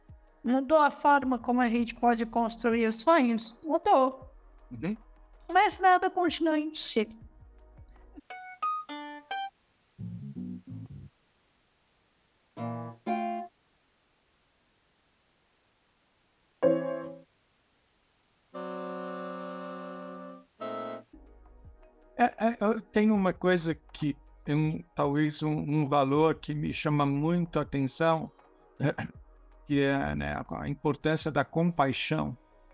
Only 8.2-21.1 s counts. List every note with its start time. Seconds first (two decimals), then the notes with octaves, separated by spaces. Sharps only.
8.30 F#5
8.62 D#6
8.89 D4
9.31 G5
9.98 B1 A2 F3
10.20 C#3 G#3
10.35 G1 F#3 B3 D4
10.67 A1 E3 B3 C4
10.90 G1 C#2
12.57 A#2 E3 E4
13.06 A3 F4 F5 G5
16.63 E3 C4 C#5
18.54 F#3 C4 D5
20.60 A#2 A3 C4 D#4 A4 E5